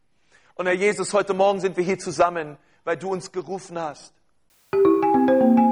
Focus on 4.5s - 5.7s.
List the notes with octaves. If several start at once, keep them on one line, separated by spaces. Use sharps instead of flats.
G4
E4
G#5
C4
C5
A#3
G#5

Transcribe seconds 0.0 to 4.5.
Und Herr Jesus, heute Morgen sind wir hier zusammen, weil du uns gerufen hast,